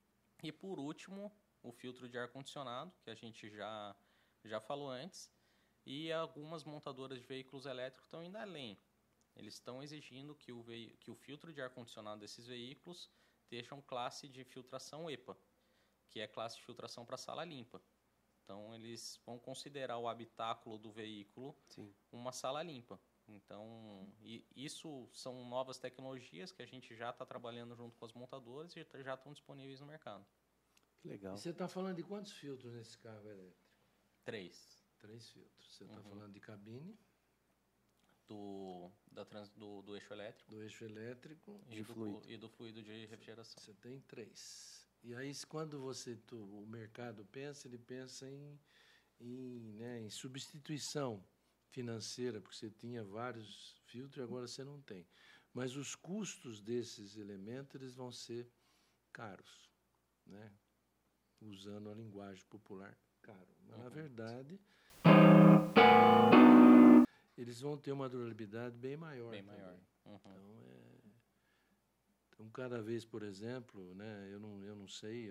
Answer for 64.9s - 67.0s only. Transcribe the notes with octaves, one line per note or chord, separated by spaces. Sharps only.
E3 G3 D#4 C5 C#5
A2 A#4 B4 F#5 G#5
B3 D4 D#4 F#4 B4